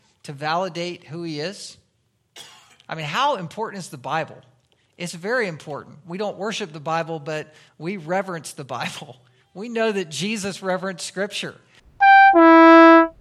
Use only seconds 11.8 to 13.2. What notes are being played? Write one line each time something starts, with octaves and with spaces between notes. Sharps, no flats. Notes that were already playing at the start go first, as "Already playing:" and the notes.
G5
E4